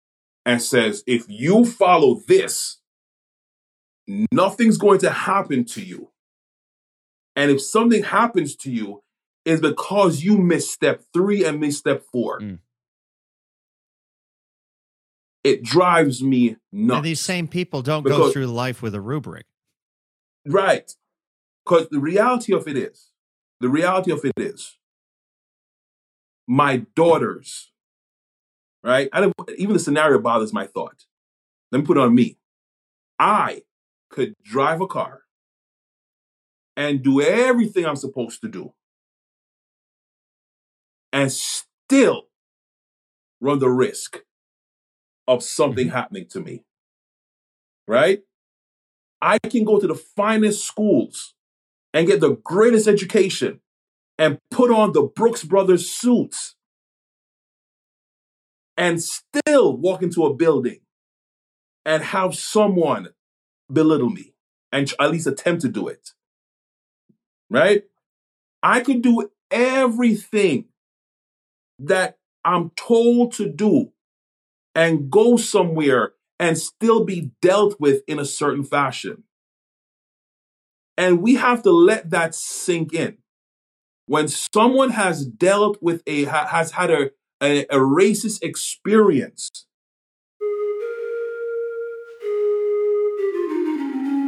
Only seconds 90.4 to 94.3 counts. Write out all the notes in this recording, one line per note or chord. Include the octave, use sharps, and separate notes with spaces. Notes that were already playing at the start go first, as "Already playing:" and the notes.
Already playing: G#4
A#4
G#4
G4
F4
D#4
D#4
C#4
C4
C#4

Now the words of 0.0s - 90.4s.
and says, if you follow this, nothing's going to happen to you. And if something happens to you, it's because you missed step three and missed step four. Mm. It drives me nuts. And these same people don't go through life with a rubric. Right. Because the reality of it is, the reality of it is, my daughters, right? I don't, even the scenario bothers my thought. Let me put it on me. I could drive a car and do everything I'm supposed to do and still run the risk of something mm-hmm. happening to me. Right? I can go to the finest schools and get the greatest education and put on the Brooks Brothers suits and still walk into a building and have someone belittle me and at least attempt to do it. Right? I could do everything that I'm told to do and go somewhere and still be dealt with in a certain fashion. And we have to let that sink in. When someone has dealt with a, has had a, a, a racist experience,